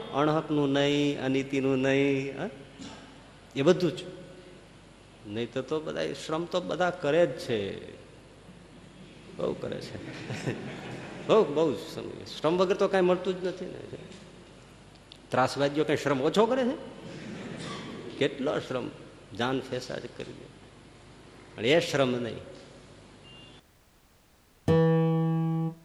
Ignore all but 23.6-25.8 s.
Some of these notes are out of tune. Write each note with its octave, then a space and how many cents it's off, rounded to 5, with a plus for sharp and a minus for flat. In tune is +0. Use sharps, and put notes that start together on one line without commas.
E3 -25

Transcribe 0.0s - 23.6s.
અણહકનું નહીં, અનીતિનું નહીં એ બધું જ. નહીં તો બધા શ્રમ તો બધા કરે જ છે. બહુ કરે છે. બહુ બહુ શ્રમ વગર તો કાંઈ મળતું જ નથી ને. ત્રાસવાદીઓ કઈ શ્રમ ઓછો કરે છે? કેટલો શ્રમ? જાન ફેસા જ કરી દે. પણ એ શ્રમ નહીં.